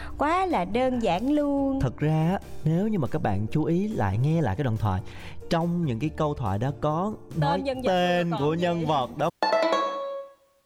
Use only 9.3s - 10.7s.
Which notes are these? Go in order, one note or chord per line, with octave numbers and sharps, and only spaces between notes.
A5
E5
E4
C#5